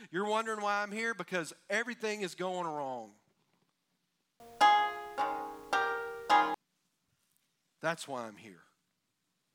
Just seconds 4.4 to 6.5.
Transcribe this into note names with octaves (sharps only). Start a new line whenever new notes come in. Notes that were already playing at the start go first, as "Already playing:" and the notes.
Already playing: A#3
F4 G#4
D#3 G#3 C#4
G4 A#4
D#3 G3 C#4 F4 G#4